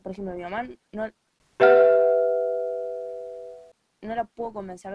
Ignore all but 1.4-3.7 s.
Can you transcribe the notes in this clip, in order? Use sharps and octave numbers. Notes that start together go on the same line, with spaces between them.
G4 B4 E5 F#5 F6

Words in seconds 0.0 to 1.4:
por ejemplo, mi mamá no,